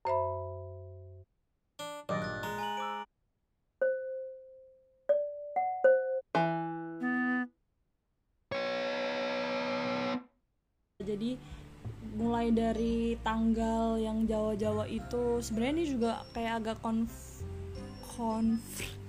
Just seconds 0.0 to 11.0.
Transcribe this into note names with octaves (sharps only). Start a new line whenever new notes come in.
F#2 C5 E5 B5
D4
G2 A#2 D#3 F#3 D5 D#5
G#1 A#2 F#6 A6
G#3 A#5
G#5 A#5 F#7
C5 D6 E6 D7
C5
D5
F#5
C5
E3
B3
B3 C#5